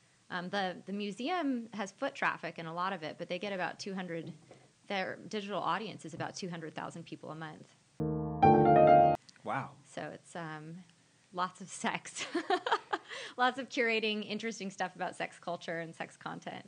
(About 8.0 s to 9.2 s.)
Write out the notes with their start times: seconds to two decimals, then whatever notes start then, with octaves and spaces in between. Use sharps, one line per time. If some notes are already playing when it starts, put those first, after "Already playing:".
Already playing: D#2 D#3 A3
8.42 D#2 D3 F3 A3 G5
8.54 G5
8.65 F5
8.76 D#5
8.87 F5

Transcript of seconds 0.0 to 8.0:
Um, the, the museum has foot traffic in a lot of it, but they get about 200, their digital audience is about 200,000 people a month.